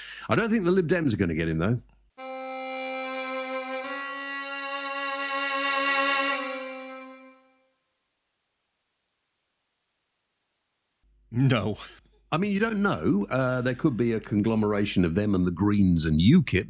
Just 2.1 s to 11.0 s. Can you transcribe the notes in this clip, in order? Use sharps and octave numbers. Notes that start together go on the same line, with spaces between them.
C4
C#4
C4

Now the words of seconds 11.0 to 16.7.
No. I mean, you don't know. Uh, there could be a conglomeration of them and the Greens and UKIP.